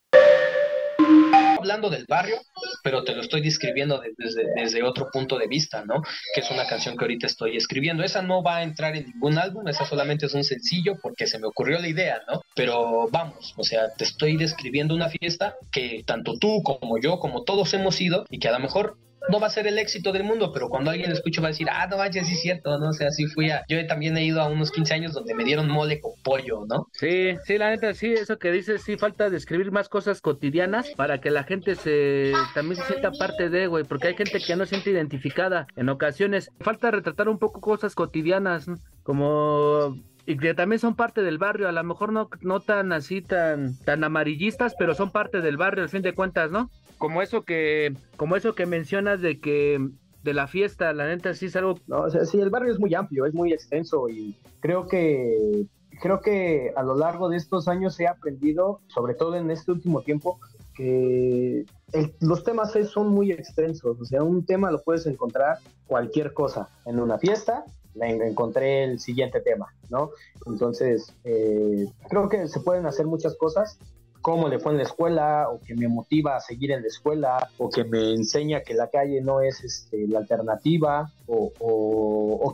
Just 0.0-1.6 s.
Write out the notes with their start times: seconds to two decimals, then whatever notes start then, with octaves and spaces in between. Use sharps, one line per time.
0.13 C5 D5
0.99 D#4
1.33 G5